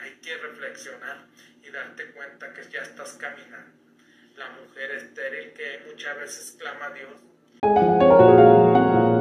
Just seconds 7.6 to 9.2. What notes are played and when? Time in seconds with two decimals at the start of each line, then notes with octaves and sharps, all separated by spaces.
7.63 G#3 G#5
7.76 F#5
7.82 F3
7.89 F#5
8.00 C4 C#5
8.10 A#4
8.19 A#2 F#4
8.28 G#4
8.38 G#3 F5
8.57 F3
8.75 C4 F#5
8.94 A#2